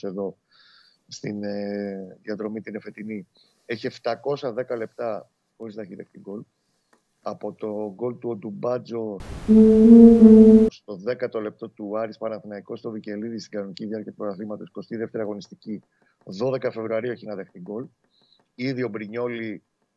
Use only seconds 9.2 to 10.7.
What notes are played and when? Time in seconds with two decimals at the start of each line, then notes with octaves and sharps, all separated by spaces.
9.48 A3
9.84 A#3
10.19 A3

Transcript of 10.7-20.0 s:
στο 10ο λεπτό του Άρης Παναθηναϊκός στο Βικελίδη στην κανονική διάρκεια του πρωταθλήματος, 22η αγωνιστική, 12 Φεβρουαρίου έχει να δεχτεί γκολ. Ήδη ο Μπρινιόλη